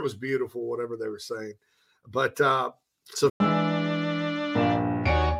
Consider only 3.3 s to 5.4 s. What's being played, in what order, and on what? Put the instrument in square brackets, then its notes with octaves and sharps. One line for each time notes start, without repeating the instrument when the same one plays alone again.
[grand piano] E3 E6 [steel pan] G#3 [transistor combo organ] D4
[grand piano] A#1 G2 E7 [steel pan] A#3
[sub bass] D#2 [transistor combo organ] D#3 F#4 C#5 [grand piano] D5 G#5 D7